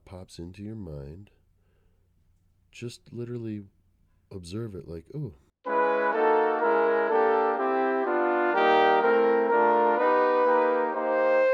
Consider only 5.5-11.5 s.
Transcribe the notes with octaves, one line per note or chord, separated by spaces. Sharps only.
G#3 C#4 E4 B4
A#3 D#4 F#4 A4
G#3 C#4 E4 A#4
A#3 D4 G4 A4
C4 E4 G4
B3 D4 F4
G3 A#3 D#4 G4 A#4
A3 C4 E4 A#4
A3 D4 F4 A#4
B3 D#4 G4 B4
A#3 D#4 G4
A#3 D#4 G4 C5